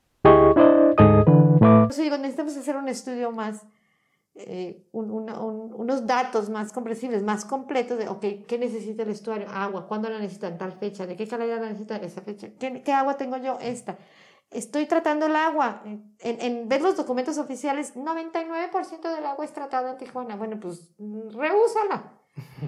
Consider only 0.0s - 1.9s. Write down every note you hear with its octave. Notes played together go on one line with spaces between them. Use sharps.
D2 E4 G4 G#4 D#5 C#6
D4 E4 C5 D5 D#5
D2 G#2 G#4 A4 D#5 D#6
D3 E3 B4
A2 A3 B4 E5 D6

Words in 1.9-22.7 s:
eso digo, necesitamos hacer un estudio más eh, un, un, unos datos más comprensibles, más completos de, ok, ¿qué necesita el estuario? Agua, ¿cuándo la necesitan? Tal fecha, ¿de qué calidad la necesitan? Esa fecha, ¿qué, qué agua tengo yo? Esta. Estoy tratando el agua. En, en ver los documentos oficiales, 99% del agua es tratada en Tijuana. Bueno, pues rehúsala.